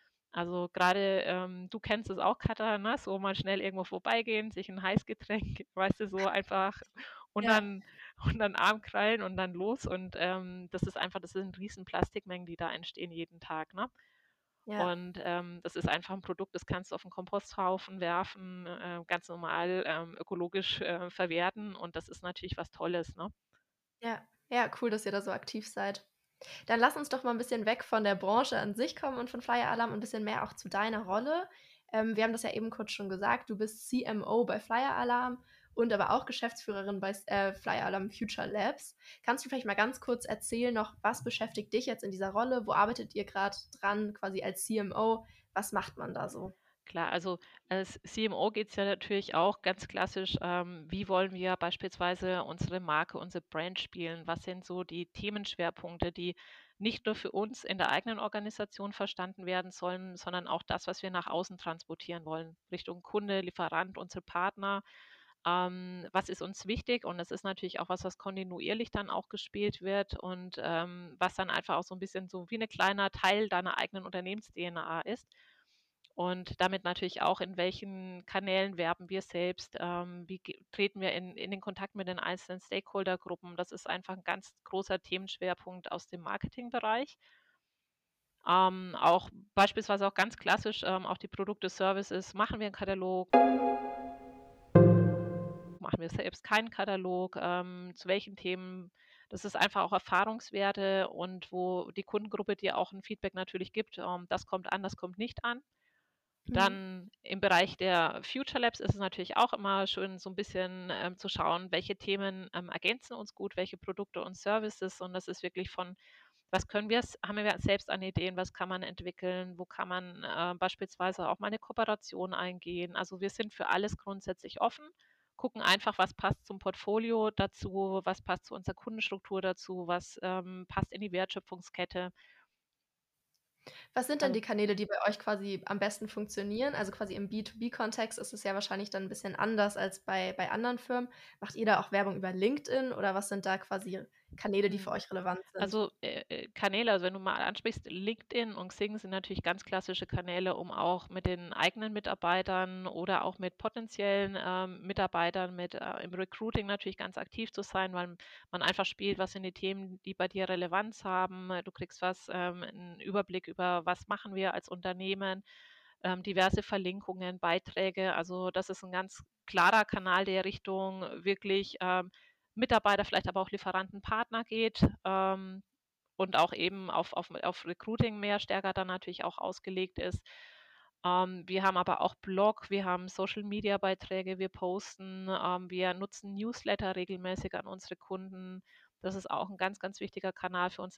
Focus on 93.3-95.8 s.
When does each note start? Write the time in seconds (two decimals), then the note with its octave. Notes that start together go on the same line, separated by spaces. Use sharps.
93.33 C4 G#4 B4 C#5 F5 G#5
94.75 A2 D#3 F3 F4 G4 C5